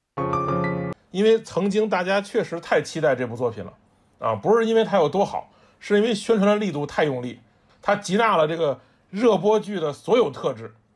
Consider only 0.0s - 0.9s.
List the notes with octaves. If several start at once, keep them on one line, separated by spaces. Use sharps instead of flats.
F2 C#3 F3 C#6
D6
F2 C#3 F3 D6
B6